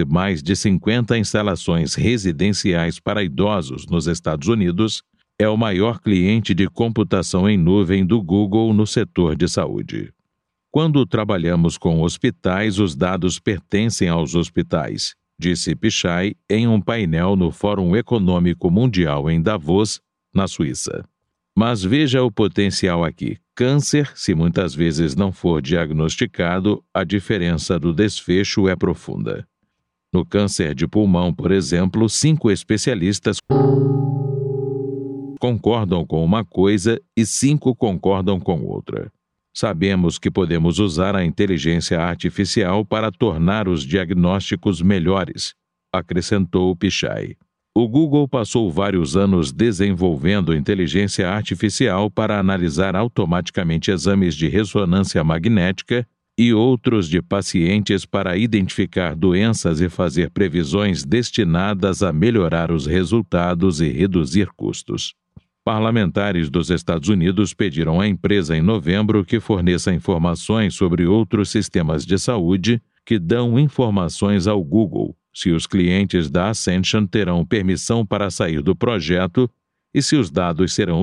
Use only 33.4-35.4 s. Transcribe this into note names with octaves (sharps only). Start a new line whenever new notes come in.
B2 D3 C#4 D4 G4 G#4